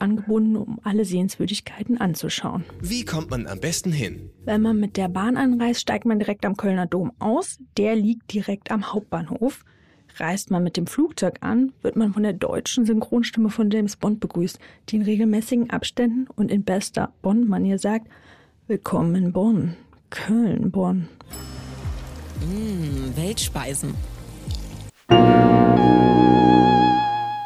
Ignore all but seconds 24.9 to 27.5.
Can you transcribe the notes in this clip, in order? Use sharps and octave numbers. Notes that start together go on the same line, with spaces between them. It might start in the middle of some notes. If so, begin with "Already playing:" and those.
B1 A#2 A#3 F5 F7
D#4 G#5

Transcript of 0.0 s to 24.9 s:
angebunden, um alle Sehenswürdigkeiten anzuschauen. Wie kommt man am besten hin? Wenn man mit der Bahn anreist, steigt man direkt am Kölner Dom aus. Der liegt direkt am Hauptbahnhof. Reist man mit dem Flugzeug an, wird man von der deutschen Synchronstimme von James Bond begrüßt, die in regelmäßigen Abständen und in bester Bond-Manier sagt, Willkommen in Bonn, Köln, Bonn. Mmh, Weltspeisen.